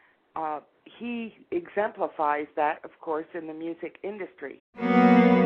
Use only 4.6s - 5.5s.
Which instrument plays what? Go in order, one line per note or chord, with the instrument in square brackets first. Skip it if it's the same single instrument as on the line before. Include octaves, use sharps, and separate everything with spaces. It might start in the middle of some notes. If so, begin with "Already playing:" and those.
[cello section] F#3 A#3 B3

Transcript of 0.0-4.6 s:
Uh, he exemplifies that, of course, in the music industry.